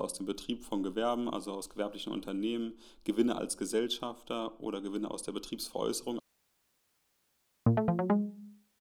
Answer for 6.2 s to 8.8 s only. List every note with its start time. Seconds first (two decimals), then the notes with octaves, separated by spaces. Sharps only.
7.66 A#2
7.77 A3
7.88 F3
7.99 F#3
8.10 G#3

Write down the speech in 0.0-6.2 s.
aus dem Betrieb von Gewerben, also aus gewerblichen Unternehmen, Gewinne als Gesellschafter oder Gewinne aus der Betriebsveräußerung,